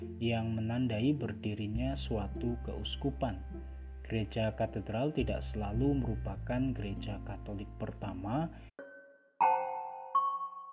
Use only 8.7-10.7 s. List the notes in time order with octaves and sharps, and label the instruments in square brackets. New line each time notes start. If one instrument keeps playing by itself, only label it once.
[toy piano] C#5
C5 F#5 G5 A5 A#5
C#6